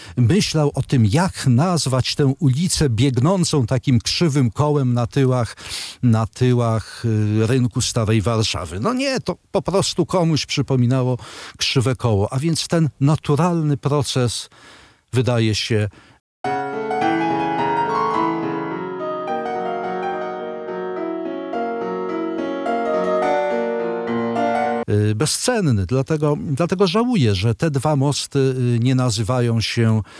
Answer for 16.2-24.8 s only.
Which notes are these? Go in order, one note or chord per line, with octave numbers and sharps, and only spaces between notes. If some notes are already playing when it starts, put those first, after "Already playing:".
C#3 F#5
A3
F#5
E3 G5
G#5
C#3
G#5
C#3 A#5
A#5
A3 C#6
C6
C6
E3 B5
C#3
F#3
D#4
A#3 G5
F#5
F#3
F5
F#3 F#5
G5
D#4
F#5
A#3
F#3
E4
C#4
A#3 F5
F#3
E4
C#4
A#3 F5
D#5
F#3
D#5
D4 F#5
A#3
F3
A#2
D4 F5
F#5
A#3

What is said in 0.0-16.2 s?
myślał o tym, jak nazwać tę ulicę biegnącą takim krzywym kołem na tyłach, na tyłach y, rynku Starej Warszawy. No nie, to po prostu komuś przypominało Krzywe Koło, a więc ten naturalny proces wydaje się